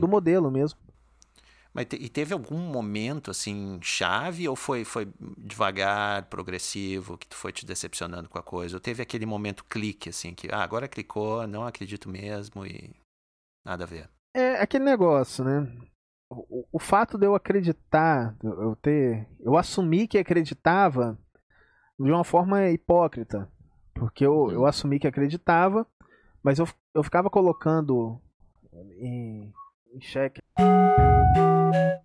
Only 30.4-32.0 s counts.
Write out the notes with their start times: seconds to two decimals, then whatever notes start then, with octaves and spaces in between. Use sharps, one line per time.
30.59 F#3 G#4 F#5
30.97 C2 F2 A#2
31.35 E3 G4
31.73 C#5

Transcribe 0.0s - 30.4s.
do, modelo mesmo. Mas te, e teve algum momento assim chave ou foi foi devagar, progressivo, que tu foi te decepcionando com a coisa? Ou teve aquele momento clique assim que ah, agora clicou, não acredito mesmo e Nada a ver. É aquele negócio, né? O, o fato de eu acreditar, eu ter. Eu assumi que acreditava de uma forma hipócrita. Porque eu, eu assumi que acreditava, mas eu, eu ficava colocando em, em xeque